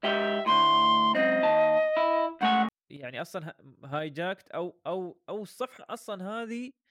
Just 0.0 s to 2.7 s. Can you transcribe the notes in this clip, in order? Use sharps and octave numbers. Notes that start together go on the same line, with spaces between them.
G#2 G4 E5 G5
D2 A2 C6
C#2 F#2 C4 D#5
D#2 D#3 A5
E4
C#2 A3 F#5 G#5